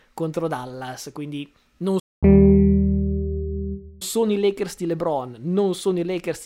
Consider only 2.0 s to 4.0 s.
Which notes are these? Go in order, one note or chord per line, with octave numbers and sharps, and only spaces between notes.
D#2 G3